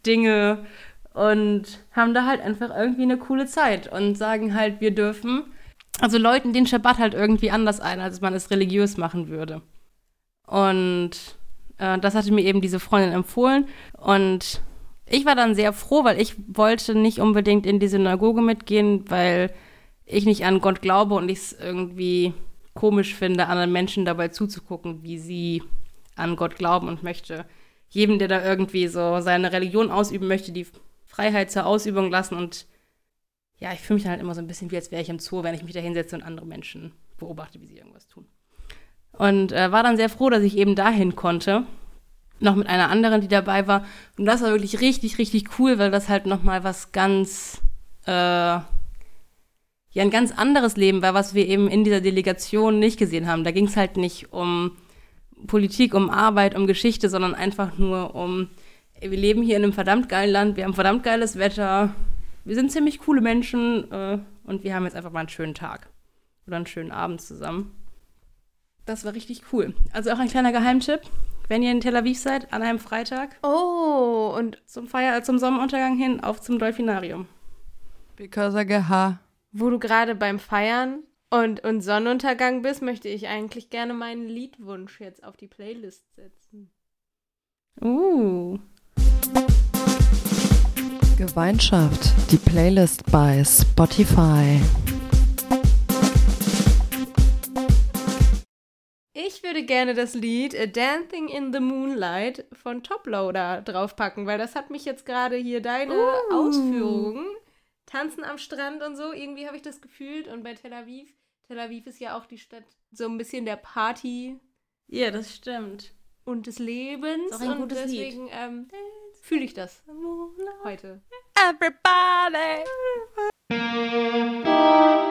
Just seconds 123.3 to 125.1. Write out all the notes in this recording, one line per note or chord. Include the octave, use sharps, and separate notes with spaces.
A#3
D#4 E4 G4